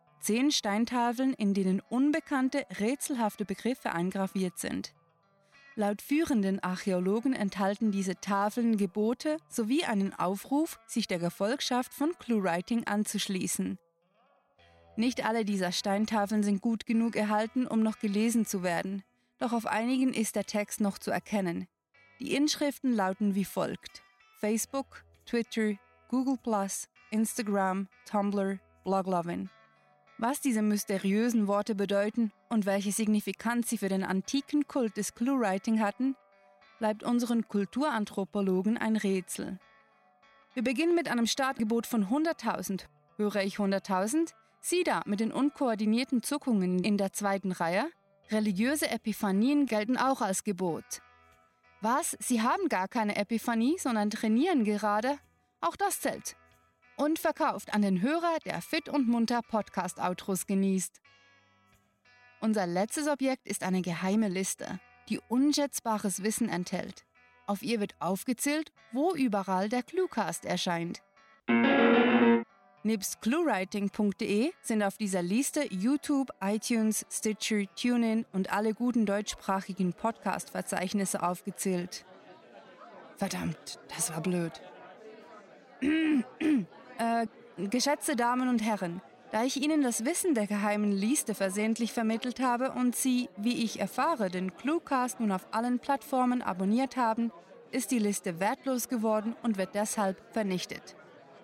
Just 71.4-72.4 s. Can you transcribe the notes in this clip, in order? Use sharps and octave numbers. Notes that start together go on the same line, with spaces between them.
A#2
B1 C#4
A#3
B1 B3
A#2
A#3